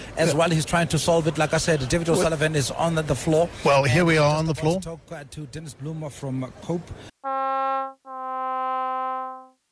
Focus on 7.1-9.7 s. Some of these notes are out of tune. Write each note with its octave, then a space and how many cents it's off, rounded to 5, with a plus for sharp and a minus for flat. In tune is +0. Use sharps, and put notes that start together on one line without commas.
C4 +45
C4 -15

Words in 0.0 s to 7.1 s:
as well. He's trying to solve it. Like I said, David O'Sullivan is on the floor. Well, here we we're on the floor. To talk uh, to Dennis Bloem from Cope,